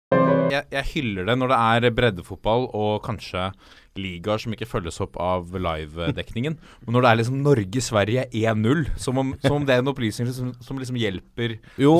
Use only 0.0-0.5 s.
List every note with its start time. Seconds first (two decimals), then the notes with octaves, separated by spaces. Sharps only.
0.11 C3 E3 G3 C5 D5
0.27 B4 C#5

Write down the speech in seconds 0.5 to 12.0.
jeg. Jeg hyller det når det er breddefotball og kanskje ligaer som ikke følges opp av livedekningen. Men når det er liksom Norge-Sverige 1-0, som, om- som om det er en opplysning som, som liksom hjelper Jo.